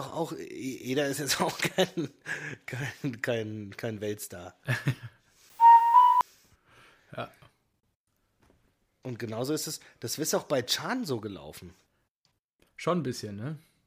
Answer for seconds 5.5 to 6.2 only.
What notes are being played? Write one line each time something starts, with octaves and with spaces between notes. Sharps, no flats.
A#5
B5